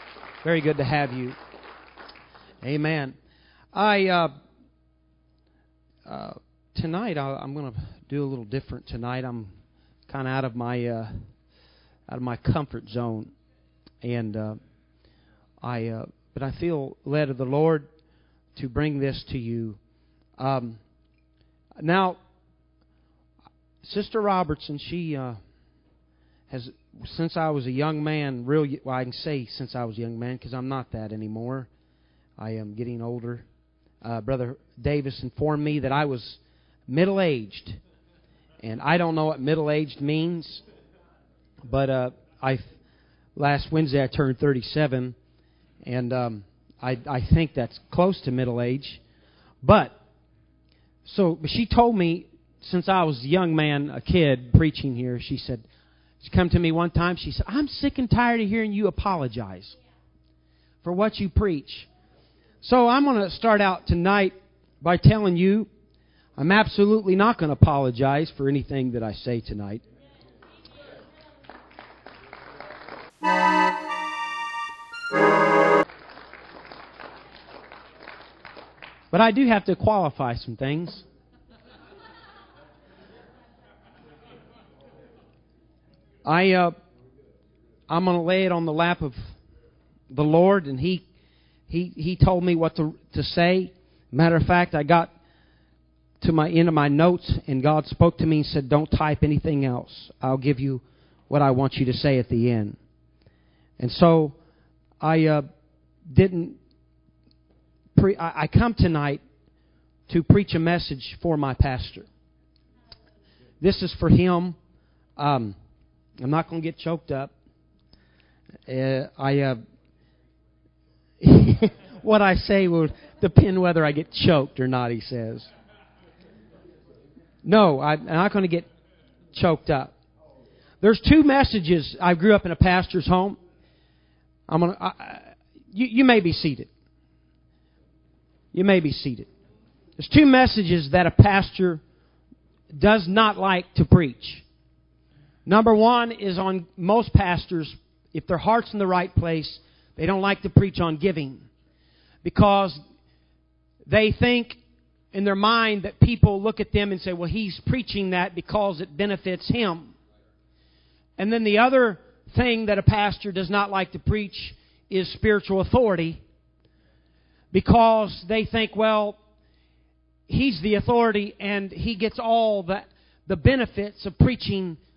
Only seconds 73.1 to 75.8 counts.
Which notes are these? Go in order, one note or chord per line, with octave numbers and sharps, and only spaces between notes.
F#3 D#4 A5 B5
A#5 D6
F6
E3 G3 G#3 D#4 G#4 C#5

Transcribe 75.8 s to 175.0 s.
But I do have to qualify some things. I uh, I'm going to lay it on the lap of the Lord, and He He He told me what to to say. Matter of fact, I got to my end of my notes, and God spoke to me and said, "Don't type anything else. I'll give you what I want you to say at the end." And so I uh, didn't pre- I, I come tonight to preach a message for my pastor. This is for him. Um, I'm not going to get choked up. Uh, I uh, what I say will depend whether I get choked or not. He says. No, I'm not going to get choked up. There's two messages. I grew up in a pastor's home. I'm gonna. I, you, you may be seated. You may be seated. There's two messages that a pastor does not like to preach. Number one is on most pastors, if their heart's in the right place, they don't like to preach on giving because they think in their mind that people look at them and say, well, he's preaching that because it benefits him. And then the other thing that a pastor does not like to preach is spiritual authority because they think, well, he's the authority and he gets all the, the benefits of preaching